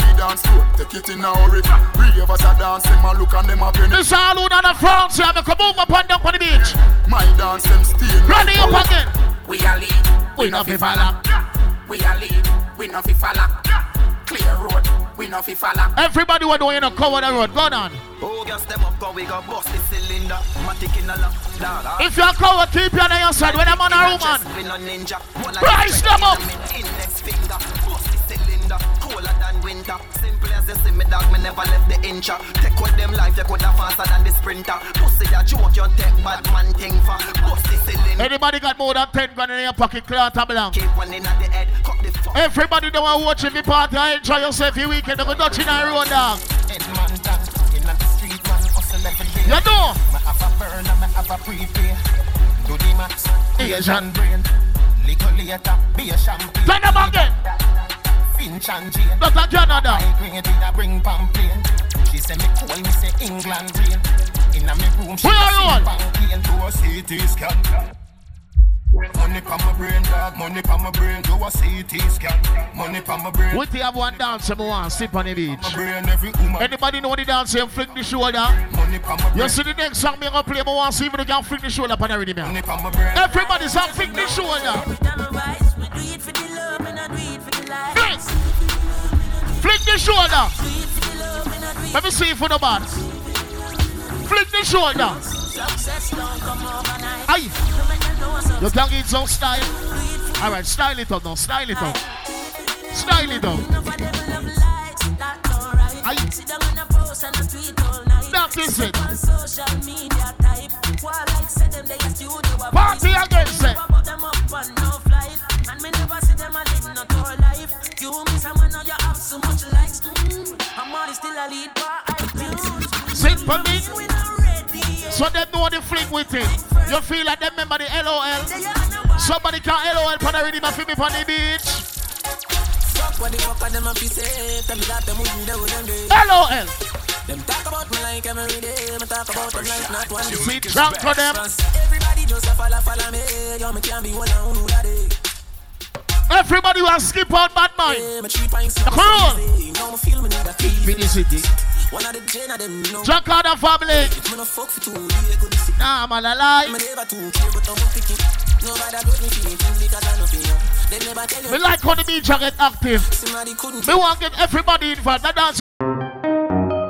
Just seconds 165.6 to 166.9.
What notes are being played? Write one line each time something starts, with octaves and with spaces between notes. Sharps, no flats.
C3
G5
D#4
F#2
D#5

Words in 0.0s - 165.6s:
the dance floor. Take it in a hurry. Three of us are dancing, man. Look and them a penny. This all who on the front, yeah, me come move up and down on the beach. My dance them stay. Ready up again. We are lead. We no fi follow. We are lead. We no fi follow. Clear road. We no fi follow. Everybody know you know cover the road. Go on. Oh, girl, step up, we got bust the cylinder. Matic in a lock, dog. Ah. If you cover, keep your on your side when I'm on a woman. We no ninja. One Rise them up. Index finger, bust the cylinder. Colder than winter. You see me, dog. Me never left the incha. Take with them life, you coulda faster than the sprinter. Pussy a joke, you take bad man thing for. Bust the cylinder. Anybody got more than 10 grand in your pocket, clear out blank. Keep one in the head, cut the fuck. Everybody don't want watch every party. I enjoy yourself your weekend. Don't touch in a road, dog. Head man down. In the street, man. Hustle every day. You know. Me have a burner, me have a prepay. Do the max. Asian. brain. Little later, be a champagne. Turn them again. Finch and Jane. Dr. Canada. My grade did a bring pamphlet. She say me cool, me say England rain. Inna me room, she Where are you on? To a CT scan. Money pa my brain, dog. Money pa my brain. Do a CT scan. Money pa my brain. We have one dance we want sleep on the beach. My brain, every woman. Anybody know the dance and flick the shoulder? Money pa my You see the next song me gonna play, but want see if you can flick the shoulder upon the rhythm. Money here. pa my brain. Everybody say flick the shoulder. Flick. Flick the shoulder. Let me see you the bad. Flick the shoulder. Aye. You can get some style. Alright, style it up now. Style it up. Style it up. Aye. That is it. Party again, say. Sit for me. So they know the fling with it. You feel like them remember the LOL. Somebody can LOL for the rhythm of me on the beach. What the fuck are them a piece? Tell me that them wouldn't do them day. LOL. Them talk about me like every day. Me talk about them like not one day. See, drunk for them. Everybody just a follow, follow me. Yo, me can't be one on who that day. Everybody will skip out bad mind. Come on. Now me feel me need a key. Finish city. Eh? One of the gen of them, you know. Jack out the family. Me no fuck for two days, good to see. Nah, man, I lie. Me never too care, but I'm pick it. Nobody got me feeling things because I know feel. They never tell like how the beach are get active. Somebody couldn't. Me want get everybody involved. That dance